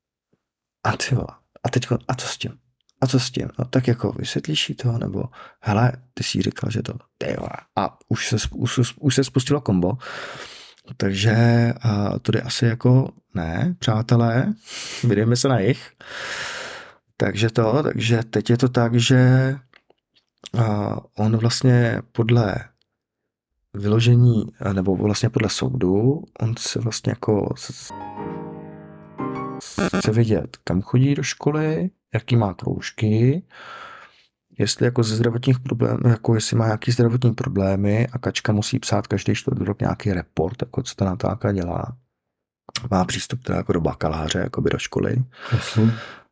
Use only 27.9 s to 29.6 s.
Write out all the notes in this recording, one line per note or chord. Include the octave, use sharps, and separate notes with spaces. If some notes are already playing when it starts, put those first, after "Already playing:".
Already playing: G2 G#3 A#5
G#5
F2 D#3 G#3 A#5
C3 D#3 G3 C6
C#6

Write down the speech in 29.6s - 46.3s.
chce vědět, kam chodí do školy, jaký má kroužky, jestli jako ze zdravotních problémů, jako jestli má nějaký zdravotní problémy a kačka musí psát každý čtvrt rok nějaký report, jako co ta Natálka dělá. Má přístup teda jako do bakaláře, jako by do školy. Jasně.